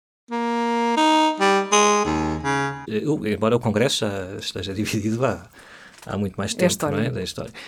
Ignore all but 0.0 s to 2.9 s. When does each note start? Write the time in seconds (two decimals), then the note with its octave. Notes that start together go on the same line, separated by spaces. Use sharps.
0.31 A#3
0.97 D#4
1.40 G3
1.72 G#3
2.05 D#2
2.43 C#3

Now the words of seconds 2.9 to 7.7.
Eu, embora o Congresso já esteja dividido há há muito mais tempo, é não é? Da história.